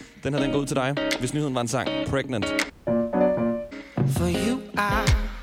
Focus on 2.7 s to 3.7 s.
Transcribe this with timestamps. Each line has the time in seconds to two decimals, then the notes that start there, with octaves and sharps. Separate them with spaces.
2.87 A#2 D5
3.13 F#3 B3 D4
3.21 D5
3.37 A#2 D5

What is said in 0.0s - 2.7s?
Den her, den går ud til dig. Hvis nyheden var en sang, Pregnant.